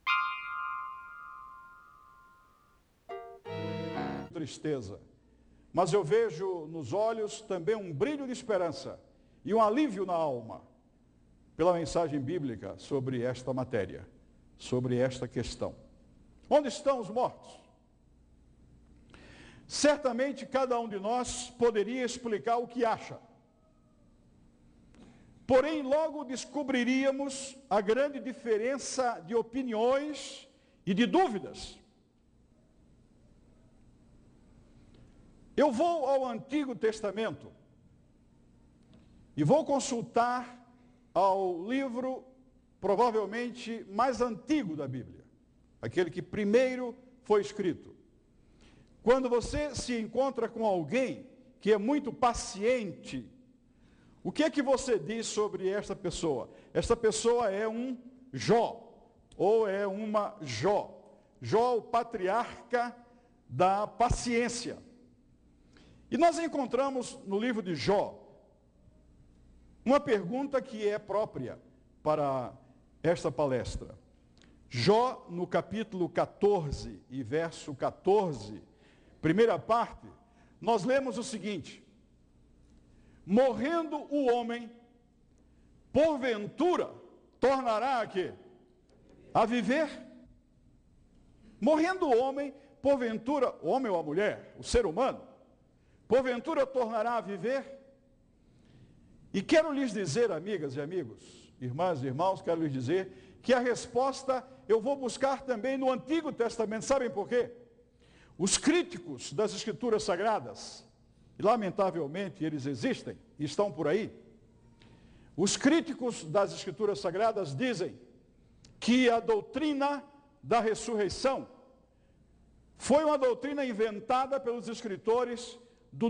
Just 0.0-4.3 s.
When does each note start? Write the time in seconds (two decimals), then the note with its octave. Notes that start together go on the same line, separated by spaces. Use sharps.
0.07 C6 D6 D#6 F6
3.09 G4 A#4 F5
3.46 G#2 E3 G#4 A#4 B4 E5
3.95 C#2 F#4 F#5 A#5 F6 A#6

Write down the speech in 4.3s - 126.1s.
tristeza, mas eu vejo nos olhos também um brilho de esperança e um alívio na alma pela mensagem bíblica sobre esta matéria, sobre esta questão. Onde estão os mortos? Certamente cada um de nós poderia explicar o que acha. Porém, logo descobriríamos a grande diferença de opiniões e de dúvidas. Eu vou ao Antigo Testamento e vou consultar ao livro provavelmente mais antigo da Bíblia, aquele que primeiro foi escrito. Quando você se encontra com alguém que é muito paciente, o que é que você diz sobre esta pessoa? Esta pessoa é um Jó, ou é uma Jó. Jó, o patriarca da paciência. E nós encontramos no livro de Jó uma pergunta que é própria para esta palestra. Jó, no capítulo 14 e verso 14, primeira parte, nós lemos o seguinte: Morrendo o homem, porventura, tornará a quê? A viver. Morrendo o homem, porventura, o homem ou a mulher, o ser humano, porventura tornará a viver. E quero lhes dizer, amigas e amigos, irmãs e irmãos, quero lhes dizer que a resposta eu vou buscar também no Antigo Testamento. Sabem por quê? Os críticos das Escrituras Sagradas, e lamentavelmente eles existem estão por aí, os críticos das Escrituras Sagradas dizem que a doutrina da ressurreição foi uma doutrina inventada pelos escritores do